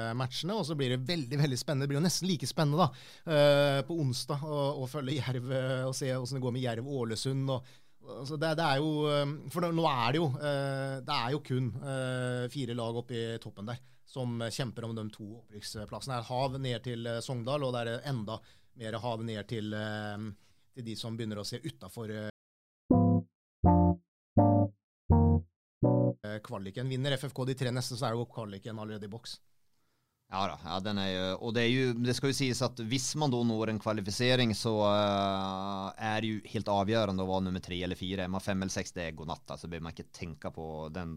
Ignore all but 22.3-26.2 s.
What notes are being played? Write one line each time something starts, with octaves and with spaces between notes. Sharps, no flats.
G#2 F3 B3
F2 F3 B3 D4
G#2 F#3 A#3 D4
F2 D#3 A#3
B2 F#3 B3 D4